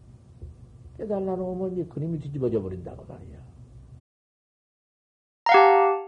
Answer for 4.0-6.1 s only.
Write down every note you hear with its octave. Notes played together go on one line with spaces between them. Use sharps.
G4 F5 F#5 A5 A#5